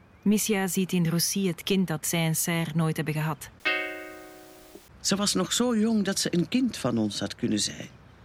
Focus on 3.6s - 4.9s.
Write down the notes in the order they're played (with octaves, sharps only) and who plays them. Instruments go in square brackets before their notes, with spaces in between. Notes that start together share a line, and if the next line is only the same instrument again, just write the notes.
[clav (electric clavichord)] D#4 F#4 C5 C#5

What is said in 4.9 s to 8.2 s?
Ze was nog zo jong dat ze een kind van ons had kunnen zijn.